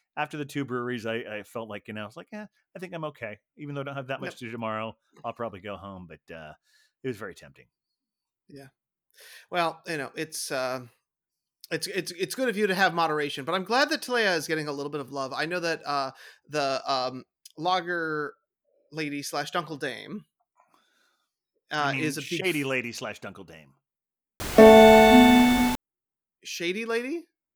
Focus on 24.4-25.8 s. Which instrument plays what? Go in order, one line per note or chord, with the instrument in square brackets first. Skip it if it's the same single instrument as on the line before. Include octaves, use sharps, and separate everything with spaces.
[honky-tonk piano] A3 [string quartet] F#5 A5
[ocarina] B3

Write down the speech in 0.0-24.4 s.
After the two breweries, I, I felt like, you know, I was like, yeah, I think I'm okay. Even though I don't have that much to do tomorrow, I'll probably go home. But uh, it was very tempting. Yeah. Well, you know, it's uh it's it's it's good of you to have moderation, but I'm glad that Talea is getting a little bit of love. I know that uh the um lager lady slash Dunkel Dame uh I mean, is a shady f- lady slash Dunkle Dame.